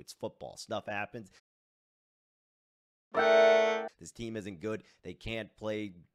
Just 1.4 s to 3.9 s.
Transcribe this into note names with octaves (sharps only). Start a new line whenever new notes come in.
A3 A#4 D5 E5 F#5 G5